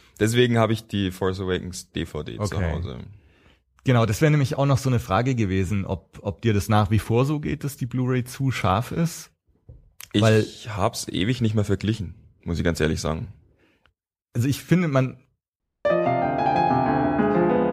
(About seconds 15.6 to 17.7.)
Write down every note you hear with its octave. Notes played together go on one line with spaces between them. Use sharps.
D5
F3 D#5
C3 F5
D2 G5
D2 G#5
G5
F3 G#5
C3
D2
D2
G#3
F3
B3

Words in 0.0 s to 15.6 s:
Deswegen habe ich die Force Awakens DVD zu Okay. Hause. Genau, das wäre nämlich auch noch so eine Frage gewesen, ob, ob dir das nach wie vor so geht, dass die Blu-ray zu scharf ist. Ich Weil- hab's ewig nicht mehr verglichen, muss ich ganz ehrlich sagen. Also ich finde, man,